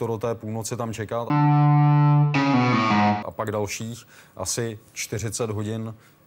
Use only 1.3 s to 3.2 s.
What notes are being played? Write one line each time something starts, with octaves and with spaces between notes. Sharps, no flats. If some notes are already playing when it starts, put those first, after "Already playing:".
Already playing: D3
C#3
B2
A2
G#2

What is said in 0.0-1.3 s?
to do té půlnoci tam čekat